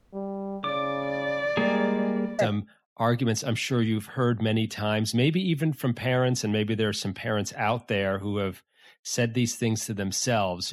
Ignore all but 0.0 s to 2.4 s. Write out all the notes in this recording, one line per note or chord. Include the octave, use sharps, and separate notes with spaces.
G3
C#3 D5 D6
G3 G#3 A#3 G#4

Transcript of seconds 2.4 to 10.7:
some arguments I'm sure you've heard many times, maybe even from parents, and maybe there are some parents out there who have said these things to themselves.